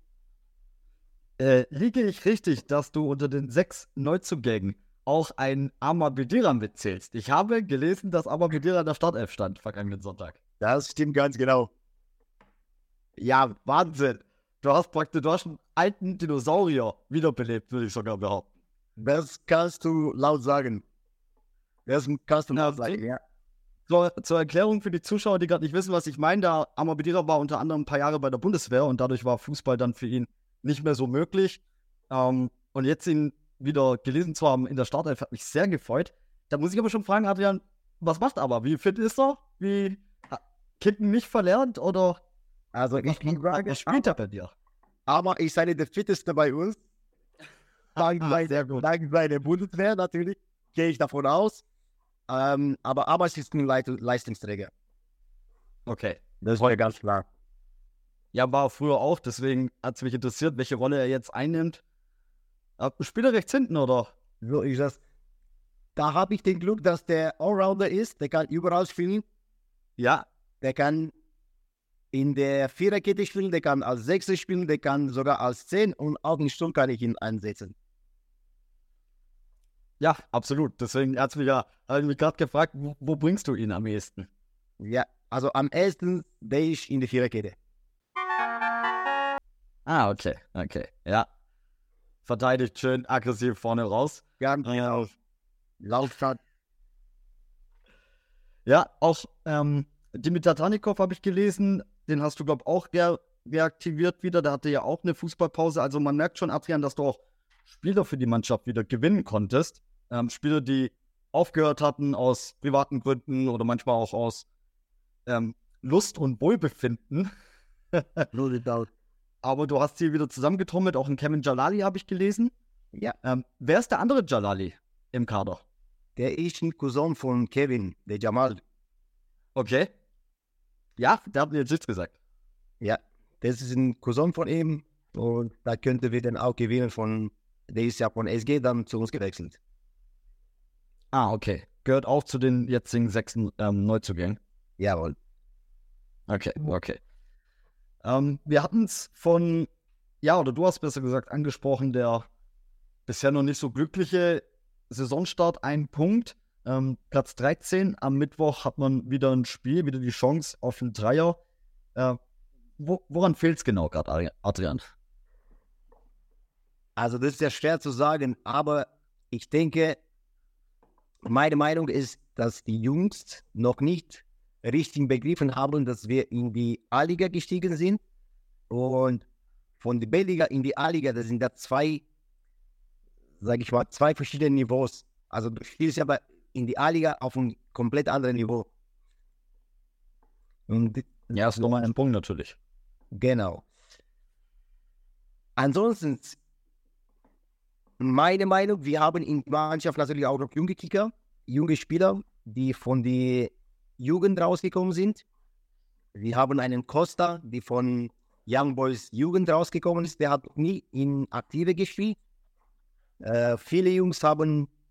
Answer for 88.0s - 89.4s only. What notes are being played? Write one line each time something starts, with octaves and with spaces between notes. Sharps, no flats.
F#4 C6 D6
A5
A#3 F#5 G#5
A#3 G5 A5
F#4 A5 B5
C#4 G#5 A#5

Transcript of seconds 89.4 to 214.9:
Ah, okay, okay, ja. Verteidigt schön aggressiv vorne raus. Ganz genau. Laufstadt. Ja, auch ähm, Dimitar Tanikov habe ich gelesen, den hast du, glaube ich, auch re reaktiviert wieder. Der hatte ja auch eine Fußballpause. Also man merkt schon, Adrian, dass du auch Spieler für die Mannschaft wieder gewinnen konntest. Ähm, Spieler, die aufgehört hatten aus privaten Gründen oder manchmal auch aus ähm, Lust und Wohlbefinden. Aber du hast sie wieder zusammengetrommelt. Auch einen Kevin Jalali habe ich gelesen. Ja, Ähm, wer ist der andere Jalali im Kader? der ist ein Cousin von Kevin, der Jamal. Okay. Ja, der hat mir jetzt nichts gesagt. Ja, das ist ein Cousin von ihm. Und da könnte wir dann auch gewinnen von, der ist ja von SG dann zu uns gewechselt. Ah, okay. Gehört auch zu den jetzigen sechs ähm, Neuzugängen. Jawohl. Okay, okay. Ähm, wir hatten es von, ja, oder du hast besser gesagt angesprochen, der bisher noch nicht so glückliche Saisonstart, ein Punkt. Ähm, Platz 13. Am Mittwoch hat man wieder ein Spiel, wieder die Chance auf einen Dreier. Äh, wo, woran fehlt es genau gerade, Adrian? Also das ist ja schwer zu sagen, aber ich denke, meine Meinung ist, dass die Jungs noch nicht richtig begriffen haben, dass wir in die A-Liga gestiegen sind. Und von der B-Liga in die A-Liga, das sind da zwei, sage ich mal, zwei verschiedene Niveaus. Also du spielst aber in die A-Liga auf einem komplett anderen Niveau. Und Ja, ist nochmal ein Punkt natürlich. Genau. Ansonsten, meine Meinung, wir haben in der Mannschaft natürlich auch noch junge Kicker, junge Spieler, die von der Jugend rausgekommen sind. Wir haben einen Costa, der von Young Boys Jugend rausgekommen ist. Der hat nie in Aktive gespielt. Äh, viele Jungs haben